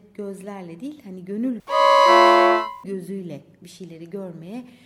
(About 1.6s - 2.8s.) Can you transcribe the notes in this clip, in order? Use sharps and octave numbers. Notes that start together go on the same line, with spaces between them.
C#5 D#5 B5 C6
A3 F4